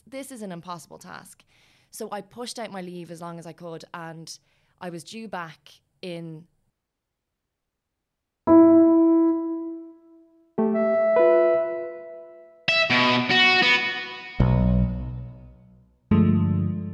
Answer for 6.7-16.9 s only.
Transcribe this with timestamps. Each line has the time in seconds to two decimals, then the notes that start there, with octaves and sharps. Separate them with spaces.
8.47 E4
10.58 A3 G4
10.74 E5
11.16 F4 B4
12.69 E5
12.90 B2
13.30 F#4
13.62 B3
14.40 B1
16.11 G2 D3 F3 G#3 A3 D4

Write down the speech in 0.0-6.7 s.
This is an impossible task. So I pushed out my leave as long as I could, and I was due back in.